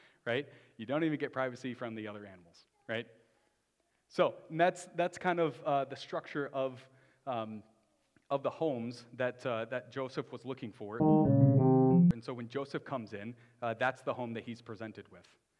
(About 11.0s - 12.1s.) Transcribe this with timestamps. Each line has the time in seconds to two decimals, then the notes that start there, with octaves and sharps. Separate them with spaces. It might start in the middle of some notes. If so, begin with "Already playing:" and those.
Already playing: D#3 G3
11.08 G#3
11.24 A#2 C#3
11.41 C3
11.58 C3 D#3
11.91 F3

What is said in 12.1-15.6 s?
And so when Joseph comes in, uh, that's the home that he's presented with.